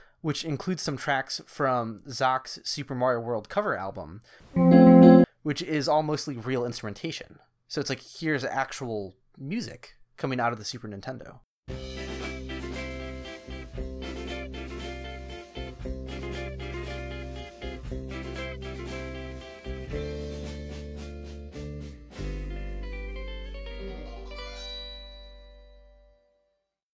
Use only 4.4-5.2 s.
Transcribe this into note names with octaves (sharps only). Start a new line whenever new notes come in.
F3 C4
A3 C#4 F4
F3
A3 C#4 F4